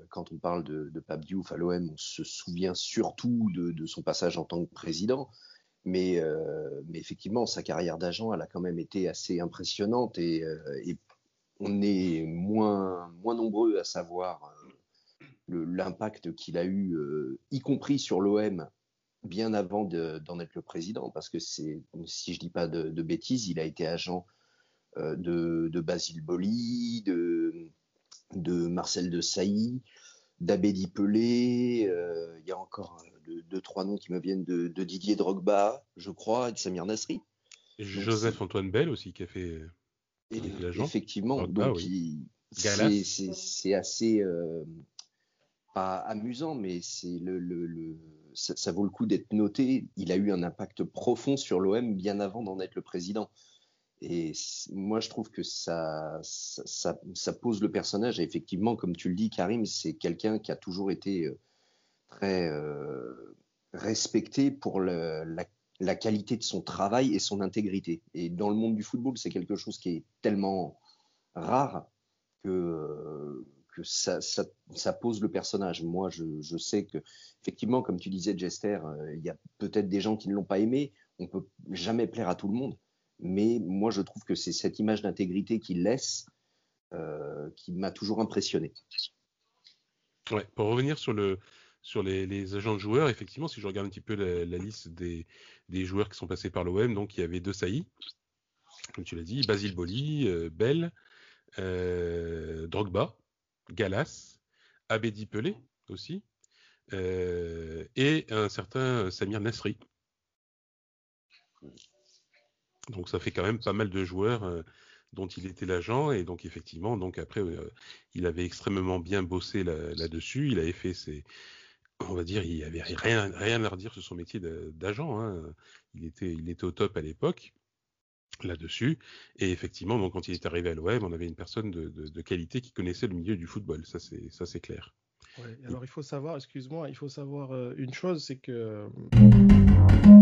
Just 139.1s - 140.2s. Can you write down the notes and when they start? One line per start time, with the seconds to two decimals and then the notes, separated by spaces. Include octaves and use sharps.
139.12 A#2 G#3
139.32 G3
139.49 G1 G3
139.67 F#1 D3
139.89 C#4 D#4
140.03 E3 G#3